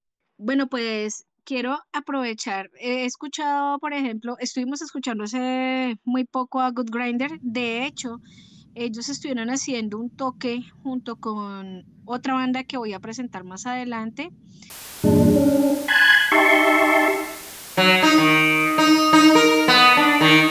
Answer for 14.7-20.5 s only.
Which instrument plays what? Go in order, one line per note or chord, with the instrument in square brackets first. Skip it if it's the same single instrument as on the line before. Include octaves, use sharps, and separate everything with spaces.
[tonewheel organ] E2 G2 A#2 G#3 D4
C#4 D4
G#5 A5 B5 C6 F#6 G#6
D#4 G4 E5 A5 C6 C#6
[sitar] F#3
D#4
D#3
D#4
D#4
A#4
B3
D4
D#3